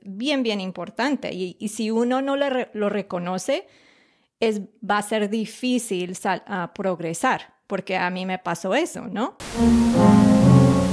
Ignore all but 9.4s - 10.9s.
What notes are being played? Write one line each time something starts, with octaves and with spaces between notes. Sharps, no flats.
D2 A#3
F#2 A#2 F3 G#3 C4
B1 F2 C3 C#4